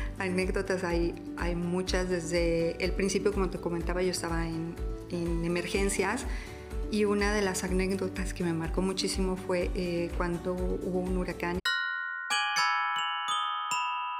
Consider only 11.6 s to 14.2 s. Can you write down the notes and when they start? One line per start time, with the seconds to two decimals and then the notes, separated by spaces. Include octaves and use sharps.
11.65 C6 F6 F#6 A#6
12.30 G#5 D6 G#6 D#7 F#7 G7
12.56 B5 E6 G#6 A6 C#7
12.96 F7 F#7
13.28 D#6 G7
13.71 B5 E7 F7